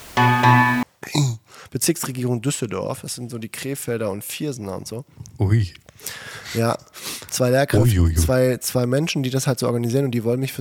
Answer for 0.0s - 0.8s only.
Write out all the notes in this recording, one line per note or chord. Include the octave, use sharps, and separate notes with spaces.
B2 F#4
B2 E4